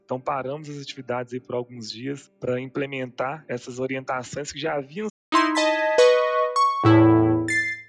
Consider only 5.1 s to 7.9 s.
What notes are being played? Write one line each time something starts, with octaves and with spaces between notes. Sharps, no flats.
D#4 E4 C6
D#5 A5 G#6 B6
B4 D#5 C#6
C#6
E2 A2 E4
A6 C7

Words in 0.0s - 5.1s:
Então paramos as atividades aí por alguns dias para implementar essas orientações que já haviam